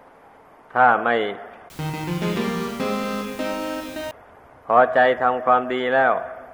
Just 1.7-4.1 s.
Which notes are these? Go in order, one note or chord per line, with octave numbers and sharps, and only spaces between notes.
D#3
D#3
F3
F3 G#3
G3 A#3
G#3 C4
C4 D#4
D#4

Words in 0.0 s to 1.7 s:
ถ้าไม่